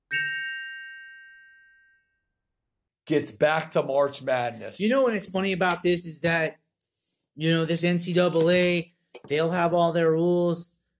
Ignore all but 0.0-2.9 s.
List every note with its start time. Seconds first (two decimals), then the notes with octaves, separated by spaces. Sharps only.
0.11 G6 A#6 C#7 E7 F7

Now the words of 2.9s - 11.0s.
gets back to March Madness. You know what is funny about this is that, you know, this NCAA, they'll have all their rules.